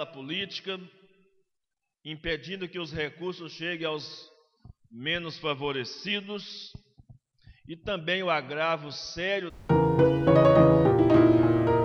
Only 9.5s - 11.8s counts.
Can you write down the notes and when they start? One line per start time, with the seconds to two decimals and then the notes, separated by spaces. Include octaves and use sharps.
9.69 E2 C#3 E3 A#4
9.98 E2 C#3 E3 B4
10.27 E2 C#3 E3 C#5
10.35 D#5
10.45 C#5
10.55 E2 C#3 E3 D#5
10.85 A#2 G4
10.99 E4
11.10 D#4
11.14 A#2 E4
11.43 A#2
11.67 A#4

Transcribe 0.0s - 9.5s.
política, impedindo que os recursos cheguem aos menos favorecidos, e também o agravo sério